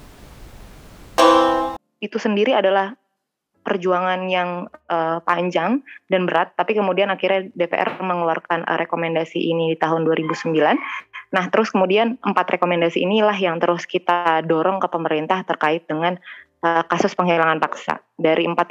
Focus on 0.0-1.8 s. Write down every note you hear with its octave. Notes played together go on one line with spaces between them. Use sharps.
E3 C4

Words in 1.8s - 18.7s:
itu sendiri adalah perjuangan yang uh, panjang dan berat, tapi kemudian akhirnya DPR mengeluarkan uh, rekomendasi ini di tahun 2009. Nah, terus kemudian empat rekomendasi inilah yang terus kita dorong ke pemerintah terkait dengan uh, kasus penghilangan paksa. Dari empat